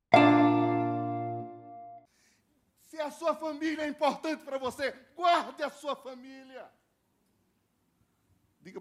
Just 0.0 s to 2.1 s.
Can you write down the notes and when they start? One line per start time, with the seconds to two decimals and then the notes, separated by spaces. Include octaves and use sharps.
0.14 A#2 D4 F5